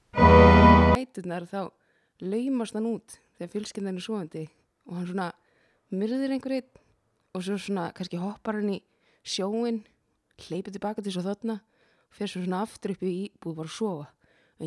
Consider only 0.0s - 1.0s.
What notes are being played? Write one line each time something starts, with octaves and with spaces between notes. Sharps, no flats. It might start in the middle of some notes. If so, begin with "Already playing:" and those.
E2 G3 A#3 B4 D#5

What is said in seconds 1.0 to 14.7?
nætunar þá laumast hann út þegar fjölskyldan er svoandi og hann svona myrðir einhverjum og svo svona kannski hoppar hann í sjóin hleypið tilbaka til svo þarna og fyrir svo svona aftur upp í íbúð bara að sofa. Og